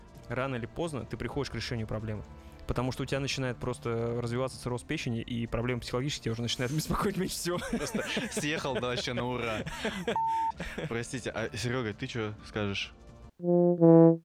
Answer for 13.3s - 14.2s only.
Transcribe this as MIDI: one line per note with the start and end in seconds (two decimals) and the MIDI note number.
13.42 13.72 53
13.80 14.10 52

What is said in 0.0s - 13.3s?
рано или поздно ты приходишь к решению проблемы. Потому что у тебя начинает просто развиваться цирроз печени, и проблемы психологические тебя уже начинают беспокоить меньше всего. Съехал да вообще на ура. Простите, а Серега, ты что скажешь?